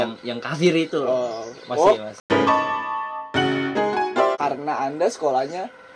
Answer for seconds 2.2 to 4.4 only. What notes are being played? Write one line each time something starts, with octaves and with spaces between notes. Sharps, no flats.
F#1 G#2 F3 A3 C#4 B4
D#5 A5 B5 C#6 D6
A1 C#3 F#4 F#5 F#7
G#3 D#4 G#4
F#4 G#5
F4 G4 C5 D5 E5